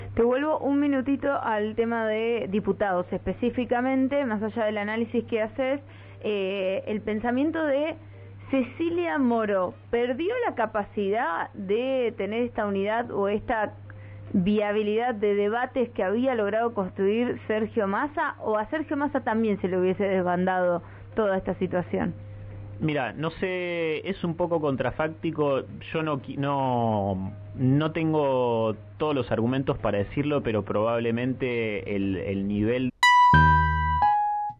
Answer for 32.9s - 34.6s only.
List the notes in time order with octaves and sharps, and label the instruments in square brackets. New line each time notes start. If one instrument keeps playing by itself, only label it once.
[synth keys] B5
[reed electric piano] D#2 G6
G#5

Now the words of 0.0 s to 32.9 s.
Te vuelvo un minutito al tema de diputados, específicamente, más allá del análisis que haces, eh, el pensamiento de Cecilia Moro, ¿perdió la capacidad de tener esta unidad o esta viabilidad de debates que había logrado construir Sergio Massa o a Sergio Massa también se le hubiese desbandado toda esta situación? Mira, no sé, es un poco contrafáctico. Yo no, no, no tengo todos los argumentos para decirlo, pero probablemente el, el nivel